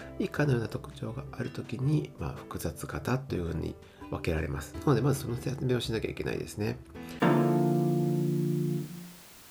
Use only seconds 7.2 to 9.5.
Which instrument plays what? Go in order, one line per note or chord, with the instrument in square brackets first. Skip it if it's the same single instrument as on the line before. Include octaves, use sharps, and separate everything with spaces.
[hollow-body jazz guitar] D3 E3 F3 A#3 A4